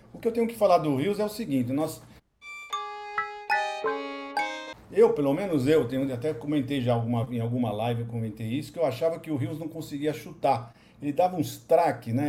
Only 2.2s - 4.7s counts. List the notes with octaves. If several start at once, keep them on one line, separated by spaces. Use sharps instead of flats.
D6
G#4 D6
E6 G#6 B6
G4 D#5 G#5 A5 F#6 A6 B6
C#4 G#4 A4 C6 G6
D#4 C5 G#5 G6 C#7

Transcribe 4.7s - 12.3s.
eu, pelo menos eu, tenho, até comentei já alguma, em alguma live, eu comentei isso, que eu achava que o Rios não conseguia chutar. Ele dava uns traques, né?